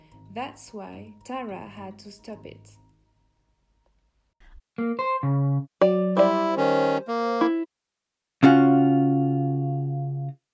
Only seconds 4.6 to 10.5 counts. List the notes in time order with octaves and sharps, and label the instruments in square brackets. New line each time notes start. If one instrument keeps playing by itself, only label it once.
[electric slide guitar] A#3
C5
C#3
[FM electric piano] F#3 [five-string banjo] D5
[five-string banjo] G3 D5 [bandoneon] E4 [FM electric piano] C5
[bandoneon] D#3 C#4
A#3
[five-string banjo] E4
[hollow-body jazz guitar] C#3 C#4 F4 F#4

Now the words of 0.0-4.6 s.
That's why Tara had to stop it.